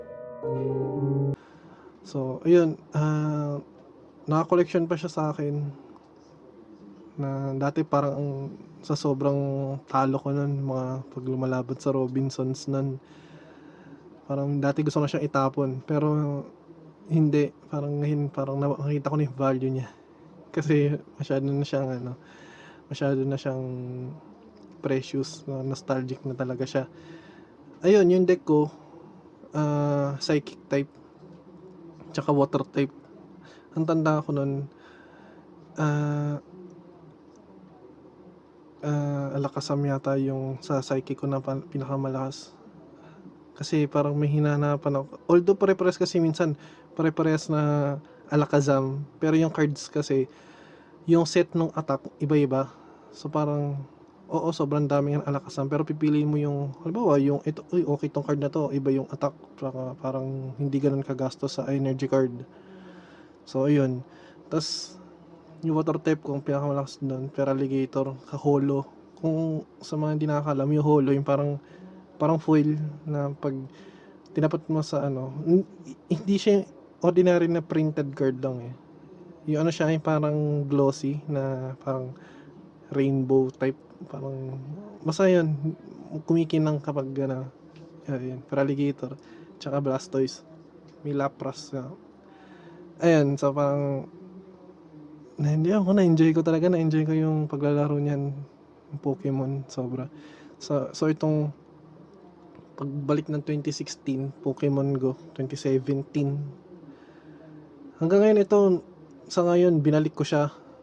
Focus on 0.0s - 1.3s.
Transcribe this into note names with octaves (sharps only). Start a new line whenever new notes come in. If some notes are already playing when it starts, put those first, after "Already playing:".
Already playing: B4 D5 D#5
C3 A#4
G#4
G4
D4
C#3 C#4